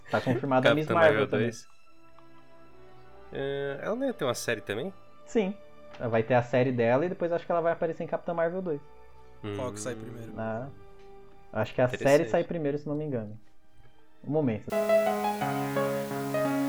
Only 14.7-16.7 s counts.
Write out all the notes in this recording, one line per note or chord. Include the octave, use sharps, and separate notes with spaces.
G#3 E5
E5
G#3 F#5
G#5
C#3 F#5
G#3 C#5
C#3
D#5
C#4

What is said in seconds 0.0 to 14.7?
Tá confirmada a Miss Capitão Marvel, Marvel também. 2. É, ela não ia ter uma série também? Sim. Vai ter a série dela e depois acho que ela vai aparecer em Capitã Marvel 2. Qual que sai Hum, primeiro? Na- Acho que a série sai primeiro, se não me engano. Um momento,